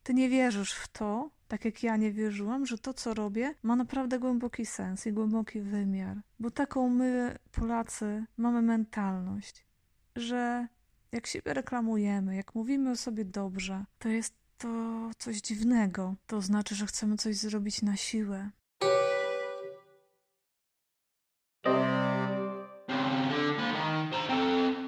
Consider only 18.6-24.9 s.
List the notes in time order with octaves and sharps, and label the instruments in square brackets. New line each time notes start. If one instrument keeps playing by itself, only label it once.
[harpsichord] G4 [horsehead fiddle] B4 [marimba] C#5
[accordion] C3 [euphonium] G3 [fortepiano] C4 D#5 [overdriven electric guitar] D5
[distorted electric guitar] C#3 C4
D3
A#3 B5
D#2 D#3
C5 A#5
C4 A4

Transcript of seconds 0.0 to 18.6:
Ty nie wierzysz w to, tak jak ja nie wierzyłam, że to, co robię, ma naprawdę głęboki sens i głęboki wymiar. Bo taką my, Polacy, mamy mentalność, że jak siebie reklamujemy, jak mówimy o sobie dobrze, to jest to coś dziwnego. To znaczy, że chcemy coś zrobić na siłę.